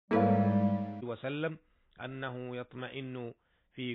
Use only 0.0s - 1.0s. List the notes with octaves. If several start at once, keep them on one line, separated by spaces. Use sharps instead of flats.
G#2 G3 A#3 E4 A4 B4 C#5 F5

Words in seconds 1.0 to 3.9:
وسلم أنه يطمئن في